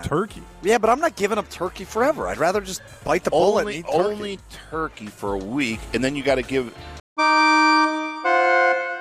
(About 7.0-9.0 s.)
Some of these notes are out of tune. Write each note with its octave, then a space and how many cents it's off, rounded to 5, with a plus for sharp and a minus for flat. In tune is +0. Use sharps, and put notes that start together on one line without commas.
D#4 +0 D6 +0
F4 +0 C5 +0 F#5 -15